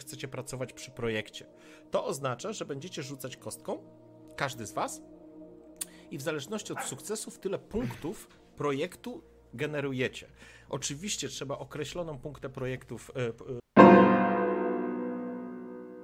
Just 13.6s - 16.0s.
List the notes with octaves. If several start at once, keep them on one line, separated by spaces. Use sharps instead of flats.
B1 G2 F4 C5 A#5 C6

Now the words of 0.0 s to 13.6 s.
chcecie pracować przy projekcie. To oznacza, że będziecie rzucać kostką, każdy z Was, i w zależności od sukcesów, tyle punktów projektu generujecie. Oczywiście trzeba określoną punktę projektów, e, e,